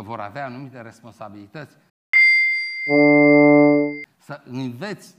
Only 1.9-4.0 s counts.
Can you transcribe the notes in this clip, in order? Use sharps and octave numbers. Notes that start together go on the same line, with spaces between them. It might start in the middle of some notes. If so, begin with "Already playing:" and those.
C7
D3